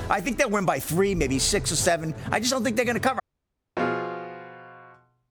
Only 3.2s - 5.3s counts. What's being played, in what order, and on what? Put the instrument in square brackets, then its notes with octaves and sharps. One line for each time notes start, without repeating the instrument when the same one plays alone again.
[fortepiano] B2 F3 F4 G#4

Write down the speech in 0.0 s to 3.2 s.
I think they'll win by three, maybe six or seven. I just don't think they're going to cover.